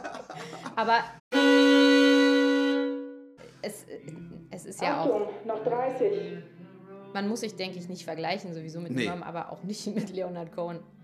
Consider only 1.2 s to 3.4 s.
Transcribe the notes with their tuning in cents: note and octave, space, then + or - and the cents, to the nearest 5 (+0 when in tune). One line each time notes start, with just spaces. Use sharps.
C#4 +15 B4 -10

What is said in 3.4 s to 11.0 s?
es, es ist ja auch, Achtung, noch 30. man muss sich, denke ich, nicht vergleichen, sowieso mit Nee. niemandem, aber auch nicht mit Leonard Cohen.